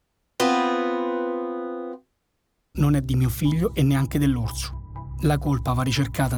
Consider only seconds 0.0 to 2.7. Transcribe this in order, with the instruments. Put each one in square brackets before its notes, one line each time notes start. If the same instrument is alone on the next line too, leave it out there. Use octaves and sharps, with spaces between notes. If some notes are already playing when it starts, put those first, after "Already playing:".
[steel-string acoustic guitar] B3 C4 F4 B4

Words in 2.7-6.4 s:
non è di mio figlio e neanche dell'orso. La colpa va ricercata